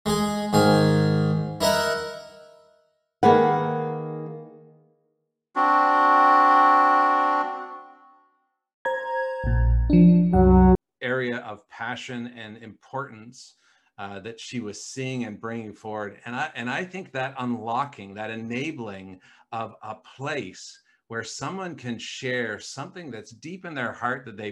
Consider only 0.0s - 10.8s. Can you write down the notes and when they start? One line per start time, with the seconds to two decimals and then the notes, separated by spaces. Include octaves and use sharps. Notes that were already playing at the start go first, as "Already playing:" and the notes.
0.06 G#3 G#4
0.53 G#2 D#3 G#5
1.61 E4 A#4 D#5 E5 F#5
3.23 D#3 A#3 G#4 B4 F#5
5.56 C4 D4 F#4
8.85 C5 A#5 G#6
9.44 A#1 A#2
9.90 F3 D4
10.33 C2 F#2 F#3 F#5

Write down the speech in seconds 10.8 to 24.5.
area of passion and importance uh, that she was seeing and bringing forward, and I and I think that unlocking, that enabling of a place where someone can share something that's deep in their heart that they